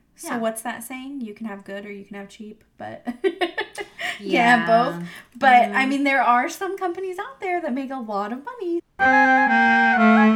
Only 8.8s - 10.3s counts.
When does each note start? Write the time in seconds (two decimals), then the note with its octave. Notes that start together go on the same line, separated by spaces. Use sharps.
9.00 C4 G5
9.13 G#5
9.25 G5
9.38 G#5
9.49 A#3 G5
9.93 F#5
9.98 A3 F5
10.17 G#5